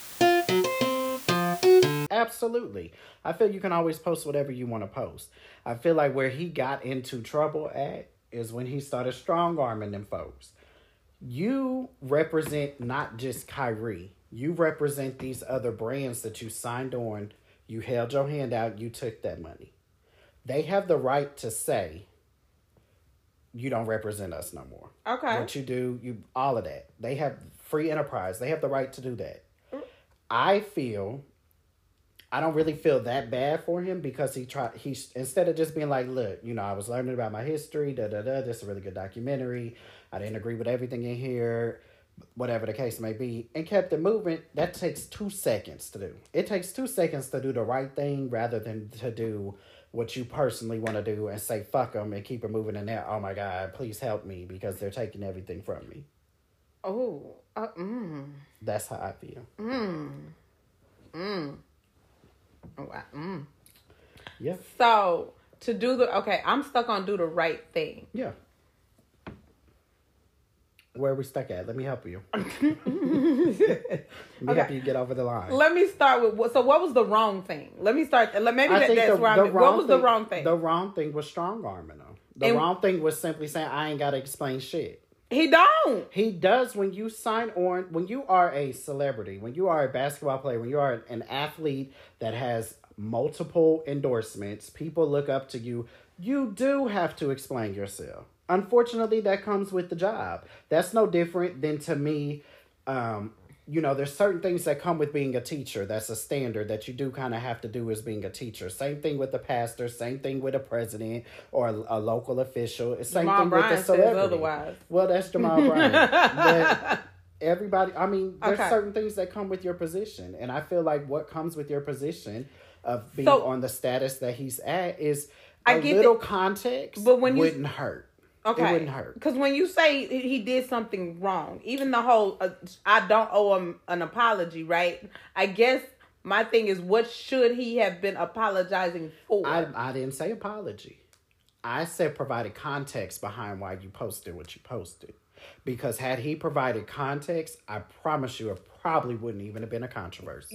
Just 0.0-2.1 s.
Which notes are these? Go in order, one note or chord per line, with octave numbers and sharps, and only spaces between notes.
F4
F#3
C5
C4
F3
F#4
D3